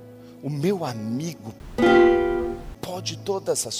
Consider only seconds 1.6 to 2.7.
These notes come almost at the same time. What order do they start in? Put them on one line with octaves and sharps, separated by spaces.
B3 F4 G4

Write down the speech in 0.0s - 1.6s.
o meu amigo